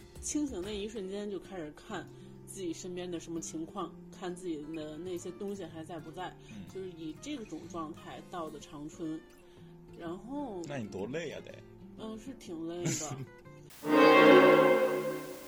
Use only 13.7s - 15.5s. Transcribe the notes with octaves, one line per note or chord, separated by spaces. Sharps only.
D#3 A3 C#4 F#4 C5